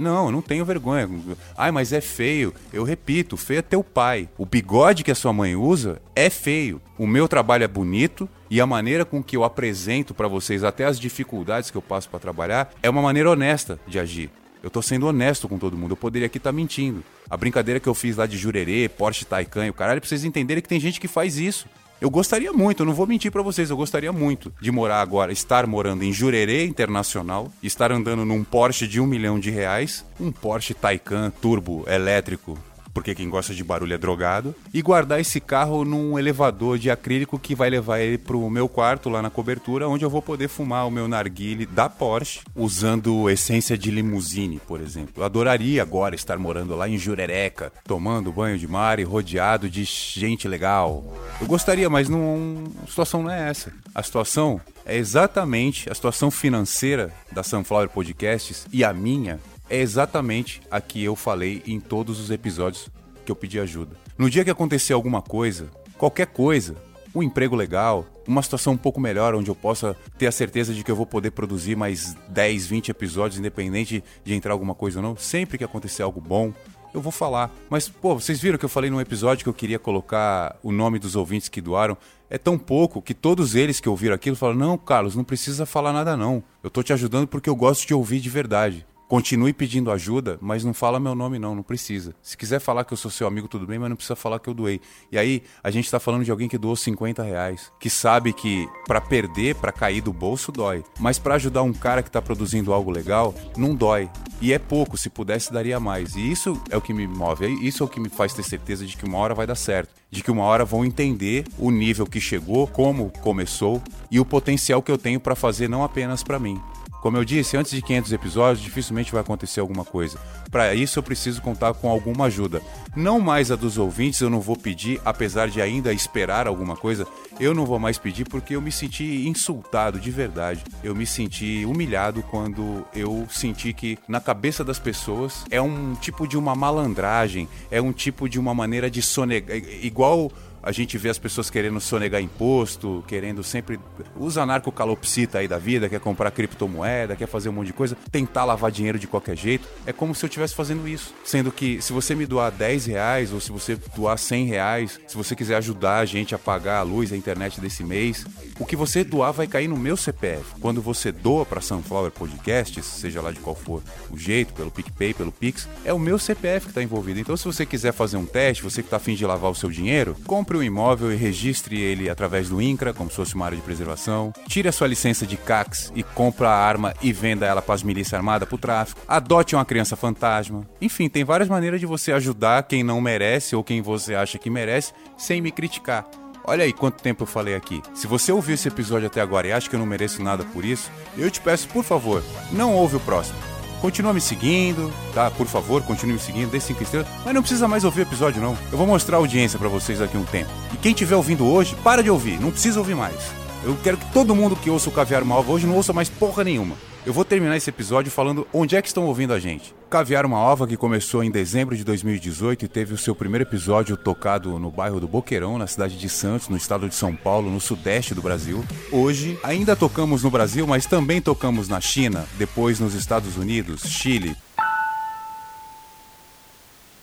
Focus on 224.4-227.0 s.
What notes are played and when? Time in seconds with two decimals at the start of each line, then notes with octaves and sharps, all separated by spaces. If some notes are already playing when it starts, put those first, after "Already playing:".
224.59 A5 E6 F#6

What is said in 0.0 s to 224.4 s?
Não, eu não tenho vergonha. Ai, mas é feio. Eu repito, feio é teu pai. O bigode que a sua mãe usa é feio. O meu trabalho é bonito e a maneira com que eu apresento para vocês até as dificuldades que eu passo para trabalhar é uma maneira honesta de agir. Eu tô sendo honesto com todo mundo. Eu poderia aqui estar tá mentindo. A brincadeira que eu fiz lá de Jurerê, Porsche Taycan e o caralho, pra vocês entenderem que tem gente que faz isso. Eu gostaria muito, eu não vou mentir para vocês, eu gostaria muito de morar agora, estar morando em Jurerê Internacional, estar andando num Porsche de um milhão de reais, um Porsche Taycan turbo elétrico porque quem gosta de barulho é drogado, e guardar esse carro num elevador de acrílico que vai levar ele pro meu quarto lá na cobertura, onde eu vou poder fumar o meu narguile da Porsche, usando essência de limusine, por exemplo. Eu adoraria agora estar morando lá em Jurereca, tomando banho de mar e rodeado de gente legal. Eu gostaria, mas não, a situação não é essa. A situação é exatamente a situação financeira da Sunflower Podcasts e a minha é exatamente a que eu falei em todos os episódios que eu pedi ajuda. No dia que acontecer alguma coisa, qualquer coisa, um emprego legal, uma situação um pouco melhor onde eu possa ter a certeza de que eu vou poder produzir mais 10, 20 episódios independente de entrar alguma coisa ou não, sempre que acontecer algo bom, eu vou falar. Mas, pô, vocês viram que eu falei num episódio que eu queria colocar o nome dos ouvintes que doaram? É tão pouco que todos eles que ouviram aquilo falaram: Não, Carlos, não precisa falar nada não. Eu tô te ajudando porque eu gosto de ouvir de verdade. Continue pedindo ajuda, mas não fala meu nome não, não precisa. Se quiser falar que eu sou seu amigo, tudo bem, mas não precisa falar que eu doei. E aí, a gente está falando de alguém que doou 50 reais, que sabe que para perder, para cair do bolso, dói. Mas para ajudar um cara que está produzindo algo legal, não dói. E é pouco, se pudesse, daria mais. E isso é o que me move, isso é o que me faz ter certeza de que uma hora vai dar certo. De que uma hora vão entender o nível que chegou, como começou e o potencial que eu tenho para fazer não apenas para mim, como eu disse, antes de 500 episódios, dificilmente vai acontecer alguma coisa. Para isso, eu preciso contar com alguma ajuda. Não mais a dos ouvintes, eu não vou pedir, apesar de ainda esperar alguma coisa, eu não vou mais pedir porque eu me senti insultado de verdade. Eu me senti humilhado quando eu senti que na cabeça das pessoas é um tipo de uma malandragem, é um tipo de uma maneira de sonegar. Igual a gente vê as pessoas querendo sonegar imposto, querendo sempre. Usa narcocalopsita aí da vida, quer comprar criptomoeda, quer fazer um monte de coisa, tentar lavar dinheiro de qualquer jeito. É como se eu estivesse fazendo isso. Sendo que se você me doar 10 reais, ou se você doar 100 reais, se você quiser ajudar a gente a pagar a luz, a internet desse mês, o que você doar vai cair no meu CPF. Quando você doa para Sunflower Podcasts, seja lá de qual for o jeito, pelo PicPay, pelo Pix, é o meu CPF que está envolvido. Então, se você quiser fazer um teste, você que está afim de lavar o seu dinheiro, compre compre um imóvel e registre ele através do INCRA, como se fosse uma área de preservação. Tire a sua licença de CACs e compra a arma e venda ela para as milícias armadas para o tráfico. Adote uma criança fantasma. Enfim, tem várias maneiras de você ajudar quem não merece ou quem você acha que merece sem me criticar. Olha aí quanto tempo eu falei aqui. Se você ouviu esse episódio até agora e acha que eu não mereço nada por isso, eu te peço, por favor, não ouve o próximo. Continua me seguindo, tá? Por favor, continue me seguindo, dê 5 estrelas. Mas não precisa mais ouvir o episódio, não. Eu vou mostrar a audiência para vocês daqui um tempo. E quem estiver ouvindo hoje, para de ouvir, não precisa ouvir mais. Eu quero que todo mundo que ouça o Caviar Malva hoje não ouça mais porra nenhuma. Eu vou terminar esse episódio falando onde é que estão ouvindo a gente. Caviar uma Ova que começou em dezembro de 2018 e teve o seu primeiro episódio tocado no bairro do Boqueirão, na cidade de Santos, no estado de São Paulo, no sudeste do Brasil. Hoje, ainda tocamos no Brasil, mas também tocamos na China, depois nos Estados Unidos, Chile,